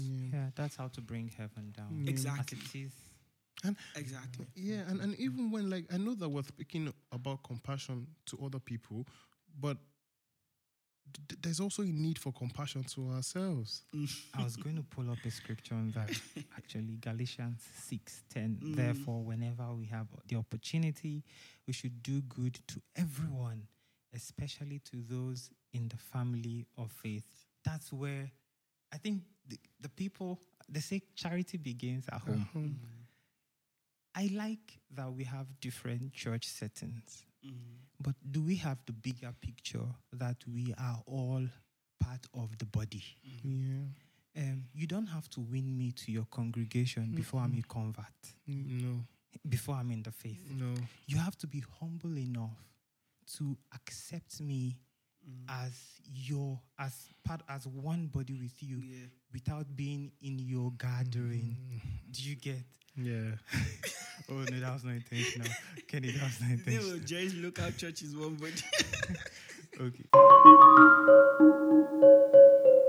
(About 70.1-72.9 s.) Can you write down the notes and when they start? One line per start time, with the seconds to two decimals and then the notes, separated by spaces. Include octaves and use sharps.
70.14 C#5 C6
70.30 C#6
70.45 D#4 C#6
70.62 D#6
70.77 D#4 F6
71.08 C#5
71.40 D#4
71.71 D#4
72.02 C#5
72.34 C#5
72.65 C5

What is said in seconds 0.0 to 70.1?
Mm. Yeah, that's how to bring heaven down. Mm. Exactly. As it is. And exactly. Yeah, and, and even when like I know that we're speaking about compassion to other people, but th- there's also a need for compassion to ourselves. I was going to pull up a scripture on that. Actually, Galatians six ten. Mm. Therefore, whenever we have the opportunity, we should do good to everyone, especially to those in the family of faith. That's where I think the, the people they say charity begins at home. I like that we have different church settings. But do we have the bigger picture that we are all part of the body? Yeah. Um, you don't have to win me to your congregation before I'm a convert, No. before I'm in the faith. No. You have to be humble enough to accept me Mm. as your as part as one body with you Yeah. without being in your gathering. Mm. Do you get? Yeah. Oh no, that was not intentional. Kenny, that was not intentional. will Jerry's local church is one body. Okay.